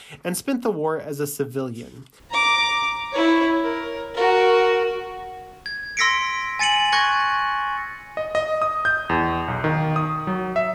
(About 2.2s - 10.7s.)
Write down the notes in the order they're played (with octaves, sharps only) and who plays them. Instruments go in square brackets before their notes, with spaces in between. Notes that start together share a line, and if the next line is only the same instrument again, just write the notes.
[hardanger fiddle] A#5 D6
E4 C#5
A#4
F#4 A#4
[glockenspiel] G#6
C6 E6 A#6 B6 C#7 D7
G#5 A6 C#7 D#7 F#7
C#6 F#6 G#6 A#6 C#7
[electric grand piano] D#5
D#5
D#6
G6
E2
B1
D#3
D#6
F#3
E5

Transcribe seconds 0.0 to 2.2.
and spent the war as a civilian.